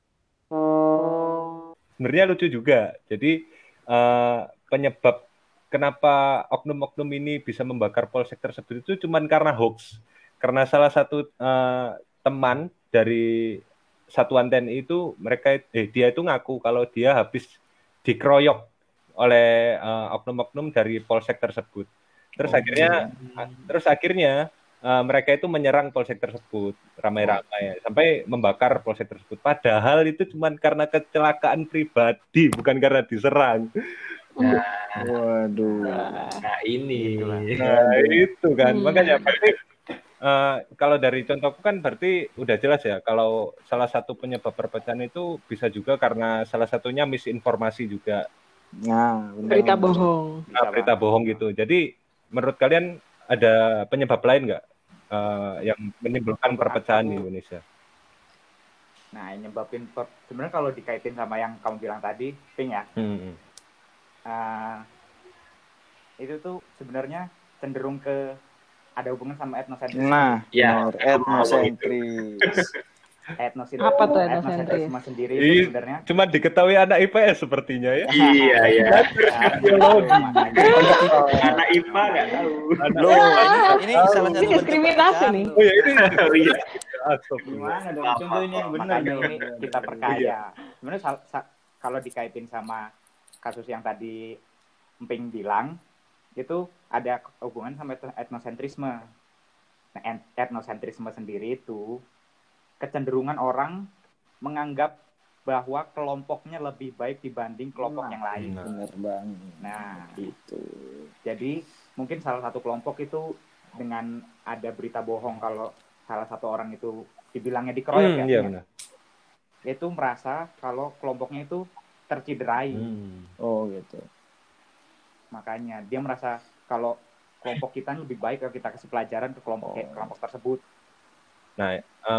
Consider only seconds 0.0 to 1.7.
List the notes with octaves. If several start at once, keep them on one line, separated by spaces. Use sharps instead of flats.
D#3
E3